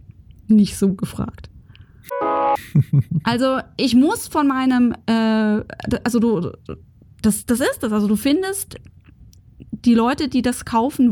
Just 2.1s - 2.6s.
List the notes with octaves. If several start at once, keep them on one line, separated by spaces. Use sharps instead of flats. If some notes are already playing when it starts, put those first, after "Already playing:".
Already playing: B4 C#5
G#3 C#4 E4 G#4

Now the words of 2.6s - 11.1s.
Also ich muss von meinem, äh, also du, das, das ist das. Also du findest die Leute, die das kaufen